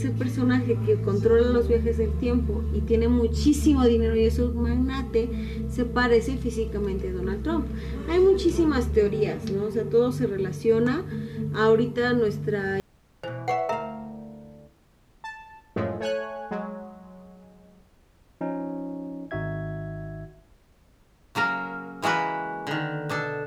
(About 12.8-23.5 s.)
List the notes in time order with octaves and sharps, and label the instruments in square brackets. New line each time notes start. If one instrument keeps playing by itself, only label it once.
[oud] B2 E3 [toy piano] C5
[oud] B4 C#5 E5 [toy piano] F#5 C#6
[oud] D2 F5 [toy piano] A#4 E5 A#5
[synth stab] A5
F#2 A2 F3 G#3 A3
A3 C#5 G#5 F#6
F#3 G#3
[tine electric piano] F3 C#4 D#4
G#1 D#4 F#4 E5 G#6
[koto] C#3 F#3 A#3 A#4
E3 G#3 A#3 F#4 B4
D3 D#3
B2 D4 A4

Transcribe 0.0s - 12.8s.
el personaje que controla los viajes del tiempo y tiene muchísimo dinero y es un magnate, se parece físicamente a Donald Trump. Hay muchísimas teorías, ¿no? O sea, todo se relaciona. Ahorita nuestra